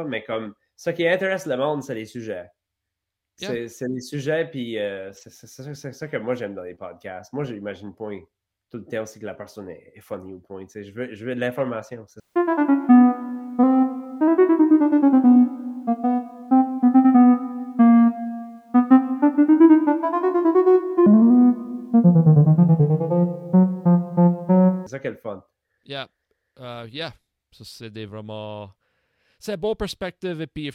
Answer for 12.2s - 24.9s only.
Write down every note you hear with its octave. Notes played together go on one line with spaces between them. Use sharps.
F4
E4
D4
C#4
B3
B3
C4
D#4
E4
F#4
E4
D#4
D#4
D4
D4
C#4
C4
B3
A#3
B3
C4
B3
C4
C4
B3
A#3
B3
C4
D4
D4
D#4
E4
D#4
D4
E4
F4
F#4
F4
E4
F#4
F#4
F4
G#3
A3
A#3
B3
A#3
F3
E3
D#3
D3
D#3
F3
E3
D3
D#3
E3
F3
F#3
F3
F3
F#3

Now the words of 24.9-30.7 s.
ça qui est le fun. Yeah. Uh, yeah. Ça, c'est des vraiment c'est une bonne perspective et puis